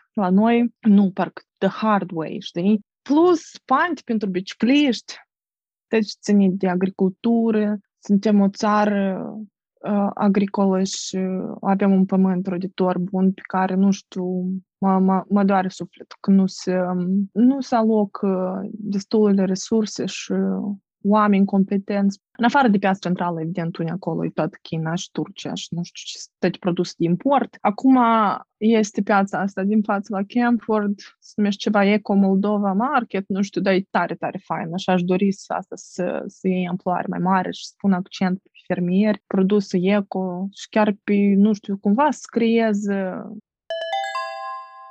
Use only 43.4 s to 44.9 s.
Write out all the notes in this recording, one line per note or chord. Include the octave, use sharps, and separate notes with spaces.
E5
E5
G5
G#6
C6